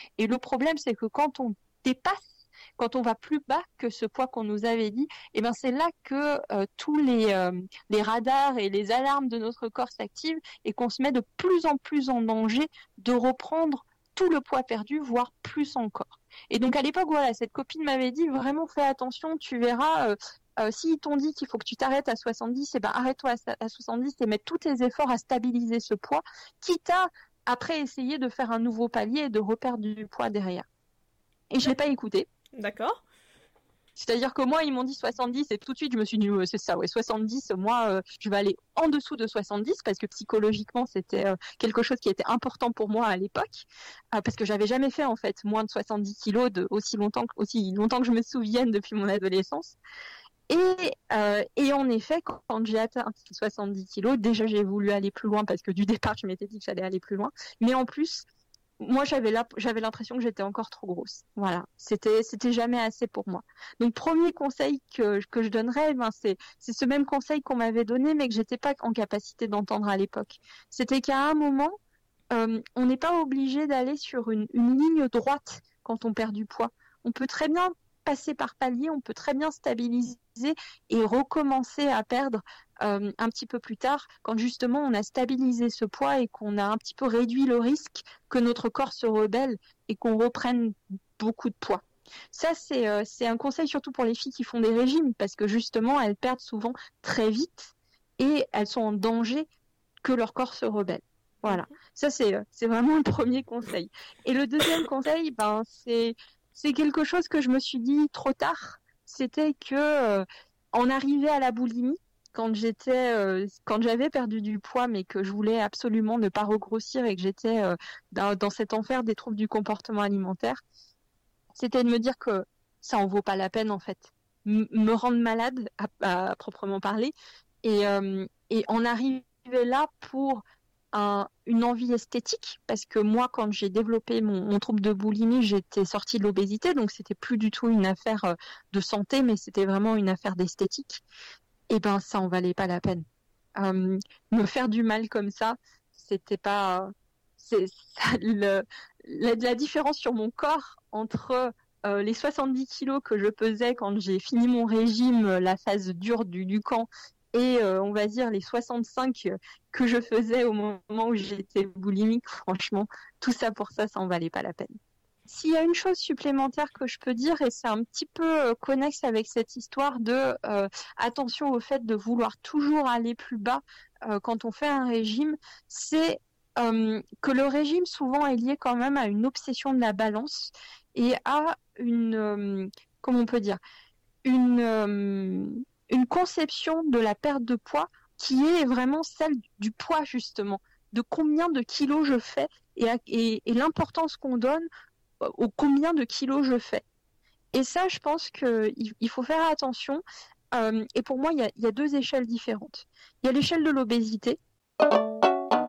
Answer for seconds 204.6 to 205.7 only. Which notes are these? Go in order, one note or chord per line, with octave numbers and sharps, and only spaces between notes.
D4 D#5
A3 C#5 D5
C#4 F#4 E5
D#3 B3 D4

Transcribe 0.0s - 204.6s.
Et le problème, c'est que quand on dépasse, quand on va plus bas que ce poids qu'on nous avait dit, et eh ben c'est là que euh, tous les, euh, les radars et les alarmes de notre corps s'activent et qu'on se met de plus en plus en danger de reprendre tout le poids perdu, voire plus encore. Et donc à l'époque, voilà, cette copine m'avait dit vraiment fais attention, tu verras, euh, s'ils t'ont dit qu'il faut que tu t'arrêtes à 70, eh ben arrête-toi à, 70 et mets tous tes efforts à stabiliser ce poids, quitte à après essayer de faire un nouveau palier et de reperdre du poids derrière. Et je l'ai pas écouté. D'accord. C'est-à-dire que moi, ils m'ont dit 70 et tout de suite, je me suis dit, c'est ça, ouais, 70, moi, euh, je vais aller en dessous de 70 parce que psychologiquement, c'était euh, quelque chose qui était important pour moi à l'époque parce que j'avais jamais fait, en fait, moins de 70 kilos de aussi longtemps, aussi longtemps que je me souvienne depuis mon adolescence. Et, euh, et en effet, quand j'ai atteint 70 kilos, déjà j'ai voulu aller plus loin parce que du départ je m'étais dit que j'allais aller plus loin. Mais en plus, moi j'avais l'impression que j'étais encore trop grosse. Voilà, c'était c'était jamais assez pour moi. Donc premier conseil que que je donnerais, ben c'est c'est ce même conseil qu'on m'avait donné, mais que j'étais pas en capacité d'entendre à l'époque. C'était qu'à un moment, euh, on n'est pas obligé d'aller sur une, une ligne droite quand on perd du poids. On peut très bien passer par palier, on peut très bien stabiliser et recommencer à perdre euh, un petit peu plus tard quand justement on a stabilisé ce poids et qu'on a un petit peu réduit le risque que notre corps se rebelle et qu'on reprenne beaucoup de poids. Ça, c'est euh, un conseil surtout pour les filles qui font des régimes parce que justement, elles perdent souvent très vite et elles sont en danger que leur corps se rebelle. Voilà, ça c'est euh, c'est vraiment le premier conseil. Et le deuxième conseil, ben c'est quelque chose que je me suis dit trop tard. C'était que euh, en arrivait à la boulimie quand j'étais euh, quand j'avais perdu du poids mais que je voulais absolument ne pas regrossir et que j'étais euh, dans, cet enfer des troubles du comportement alimentaire. C'était de me dire que ça en vaut pas la peine en fait. Me rendre malade à, proprement parler. Et et en arriver là pour une envie esthétique parce que moi quand j'ai développé mon, trouble de boulimie j'étais sortie de l'obésité donc c'était plus du tout une affaire euh, de santé mais c'était vraiment une affaire d'esthétique. Et eh ben ça en valait pas la peine. Euh, me faire du mal comme ça c'était pas c'est le, la, différence sur mon corps entre euh, les 70 kilos que je pesais quand j'ai fini mon régime, la phase dure du, du camp, et euh, on va dire les 65 que je faisais au moment où j'étais boulimique, franchement, tout ça pour ça, ça en valait pas la peine. S'il y a une chose supplémentaire que je peux dire, et c'est un petit peu euh, connexe avec cette histoire de euh, attention au fait de vouloir toujours aller plus bas quand on fait un régime, c'est que le régime souvent est lié quand même à une obsession de la balance et à une, comment on peut dire, une une conception de la perte de poids qui est vraiment celle du poids justement, de combien de kilos je fais et, l'importance qu'on donne au combien de kilos je fais. Et ça, je pense qu'il il faut faire attention. Euh, et pour moi, il y, a, deux échelles différentes. Il y a l'échelle de l'obésité